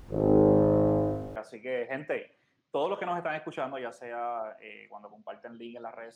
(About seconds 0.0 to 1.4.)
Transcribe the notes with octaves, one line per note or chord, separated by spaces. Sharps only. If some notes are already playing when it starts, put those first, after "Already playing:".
G#1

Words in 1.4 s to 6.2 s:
Así que, gente, todos los que nos están escuchando, ya sea eh, cuando comparten link en las redes